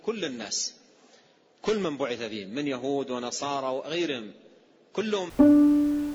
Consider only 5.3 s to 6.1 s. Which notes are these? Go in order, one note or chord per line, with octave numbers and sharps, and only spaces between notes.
D4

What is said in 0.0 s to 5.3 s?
كل الناس. كل من بعث فيهم من يهود ونصارى وغيرهم. كلهم